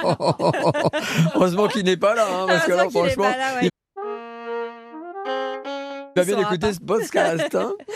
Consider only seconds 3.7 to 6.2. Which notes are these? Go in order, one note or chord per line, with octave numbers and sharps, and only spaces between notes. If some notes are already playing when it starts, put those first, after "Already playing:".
G4
A#3 G#4
A#4
D#4
F4
G4
C4 G#4
C#4